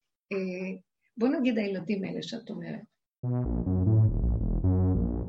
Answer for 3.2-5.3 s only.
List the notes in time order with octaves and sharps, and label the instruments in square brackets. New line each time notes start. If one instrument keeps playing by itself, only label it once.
[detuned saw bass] B2
A#1
F#2
A2
D#1
A#1
E1
F#2
A#1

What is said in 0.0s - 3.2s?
אה, בוא נגיד הילדים האלה שאת אומרת,